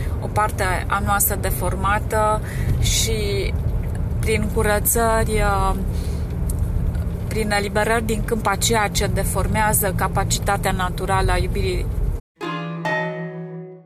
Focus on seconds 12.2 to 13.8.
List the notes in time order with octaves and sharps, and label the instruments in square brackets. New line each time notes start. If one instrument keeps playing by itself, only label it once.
[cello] E3 [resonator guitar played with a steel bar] D4 F4 G#4
[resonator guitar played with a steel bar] F#3 D#5 A5